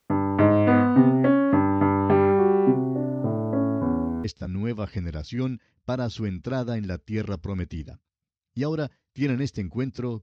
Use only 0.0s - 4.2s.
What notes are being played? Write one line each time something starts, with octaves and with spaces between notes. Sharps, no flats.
G2
G#2
B3
C3
C#4
G2
G2
G3
F#4
C3
D4
A2
C#4
E2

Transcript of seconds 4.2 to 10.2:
esta nueva generación para su entrada en la tierra prometida. Y ahora tienen este encuentro